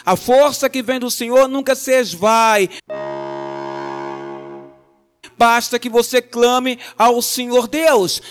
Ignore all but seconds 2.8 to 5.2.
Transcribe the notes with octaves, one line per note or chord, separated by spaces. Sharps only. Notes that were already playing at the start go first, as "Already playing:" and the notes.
C#2 D#5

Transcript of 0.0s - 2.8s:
A força que vem do Senhor nunca se esvai.